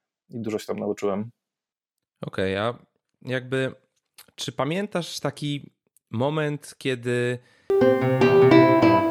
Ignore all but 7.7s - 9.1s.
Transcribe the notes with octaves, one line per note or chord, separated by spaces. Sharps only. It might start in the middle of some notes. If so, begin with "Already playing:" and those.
Already playing: G4
C4
C3
E2 G4
C3
E4
C4
G2 E4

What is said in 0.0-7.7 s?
i dużo się tam nauczyłem. Okej, okay, a jakby czy pamiętasz taki moment, kiedy